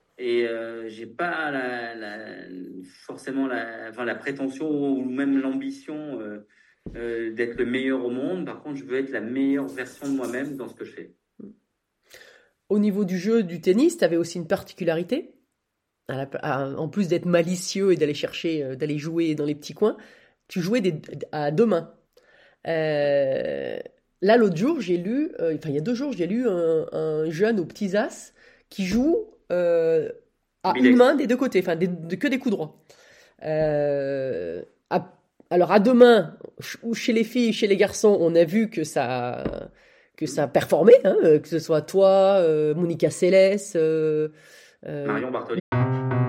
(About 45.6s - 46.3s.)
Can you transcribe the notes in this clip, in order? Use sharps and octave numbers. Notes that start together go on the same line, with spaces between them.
B2
C3
B2